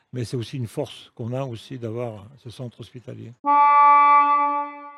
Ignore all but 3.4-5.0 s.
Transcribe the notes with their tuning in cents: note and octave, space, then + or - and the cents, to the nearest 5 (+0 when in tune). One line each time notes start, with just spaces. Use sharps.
D4 -25